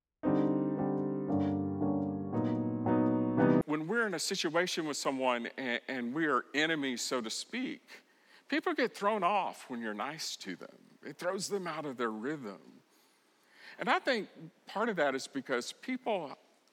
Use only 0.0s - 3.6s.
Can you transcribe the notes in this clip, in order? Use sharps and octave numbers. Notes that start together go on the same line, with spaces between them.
D3 G3 C4 D#4
D3 G3 C4 D#4
G2 D3 G3 A#3 C#4
G2 D3 G3 A#3 C#4
A#2 F#3 B3 D#4
A#2 F#3 B3 D#4
C3 E3 G3 B3 D#4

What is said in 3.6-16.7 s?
when we're in a situation with someone and, and we are enemies, so to speak, people get thrown off when you're nice to them. It throws them out of their rhythm. And I think part of that is because people's